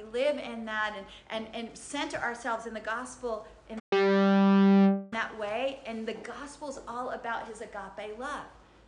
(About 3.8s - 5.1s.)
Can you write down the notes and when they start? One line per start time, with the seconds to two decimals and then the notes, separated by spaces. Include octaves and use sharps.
3.92 G3